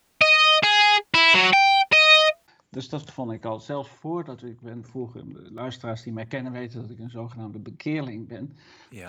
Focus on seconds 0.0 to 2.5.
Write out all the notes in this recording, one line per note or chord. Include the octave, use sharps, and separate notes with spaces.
D#5
G#4
E4
F#3
G5
D#5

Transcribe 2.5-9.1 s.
Dus dat vond ik al, zelfs voordat ik ben, vroeger, luisteraars die mij kennen weten dat ik een zogenaamde bekeerling ben. Ja.